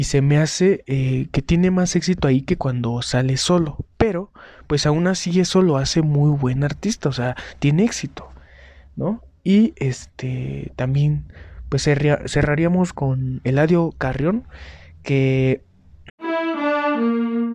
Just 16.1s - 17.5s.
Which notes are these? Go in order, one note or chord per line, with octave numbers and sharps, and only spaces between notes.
E4
D4
A#3